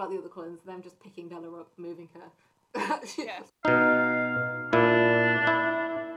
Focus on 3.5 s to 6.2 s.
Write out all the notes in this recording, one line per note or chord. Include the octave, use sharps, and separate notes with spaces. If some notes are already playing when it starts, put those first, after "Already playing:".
B2 D#4 F5
A#2 D4 E4
E4